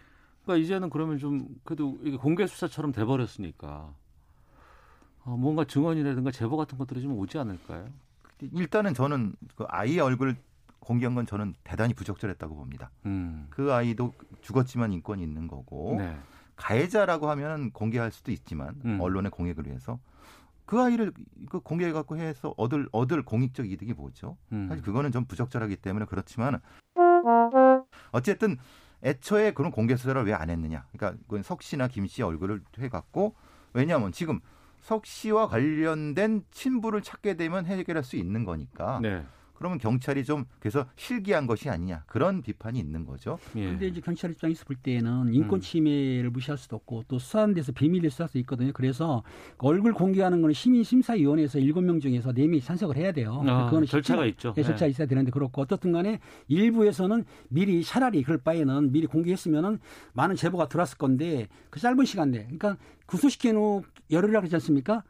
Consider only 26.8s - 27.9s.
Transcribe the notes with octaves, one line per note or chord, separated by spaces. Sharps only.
F4
A#3
C4